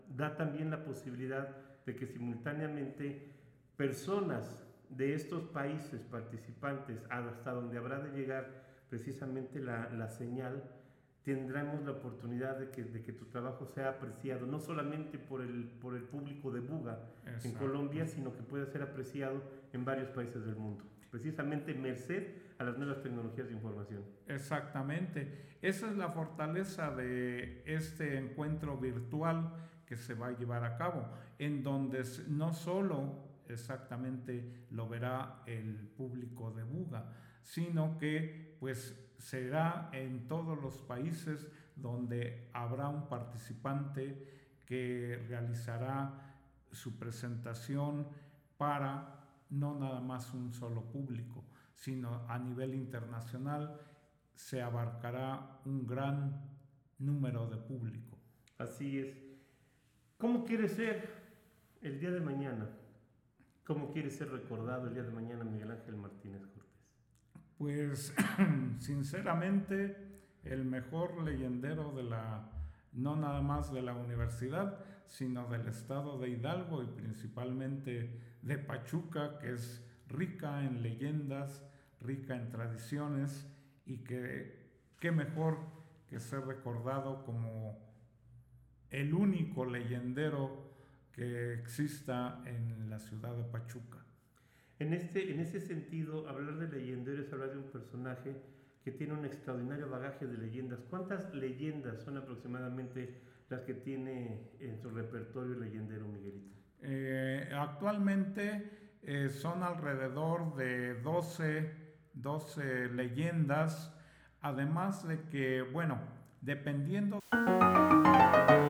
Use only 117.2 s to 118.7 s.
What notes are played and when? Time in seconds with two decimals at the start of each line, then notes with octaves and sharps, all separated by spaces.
117.32 A#3 F#6
117.47 F#3
117.61 F#2 D#6
117.75 D#4 D6
117.90 D#3 D6
118.05 F#2 C6
118.14 G5
118.19 F#1 A5
118.33 F#1 D#5
118.48 D3 D#5